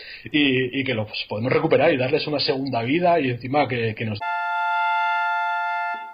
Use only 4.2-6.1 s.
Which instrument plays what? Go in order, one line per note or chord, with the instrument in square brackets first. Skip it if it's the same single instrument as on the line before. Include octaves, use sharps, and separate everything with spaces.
[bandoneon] F5 A5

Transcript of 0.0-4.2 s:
y, y que los podemos recuperar y darles una segunda vida y encima que, nos